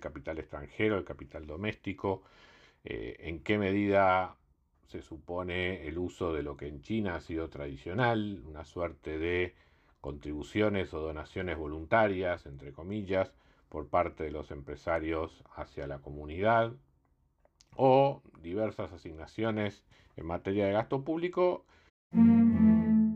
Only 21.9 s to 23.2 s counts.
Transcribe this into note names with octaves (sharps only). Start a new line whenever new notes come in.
G2 F3 A#3
F2 E3 A3